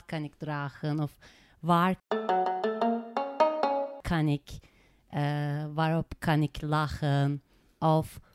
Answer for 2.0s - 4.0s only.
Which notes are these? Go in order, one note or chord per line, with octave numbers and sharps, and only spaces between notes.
A3
F#3
F#3
A3
A#3
C#4
D#4
C#4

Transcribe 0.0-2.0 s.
kan ik dragen? Of waar